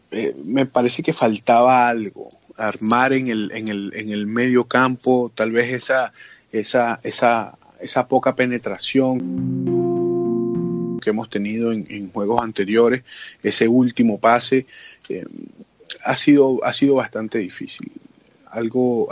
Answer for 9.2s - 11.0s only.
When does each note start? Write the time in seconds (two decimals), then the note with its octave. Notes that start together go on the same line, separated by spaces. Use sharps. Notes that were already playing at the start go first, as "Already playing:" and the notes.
Already playing: F#3 C4
9.38 C3
9.67 F4
9.96 F4
10.25 A#3
10.55 F3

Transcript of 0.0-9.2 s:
me parece que faltaba algo, armar en el, en el, en el medio campo, tal vez esa, esa, esa esa poca penetración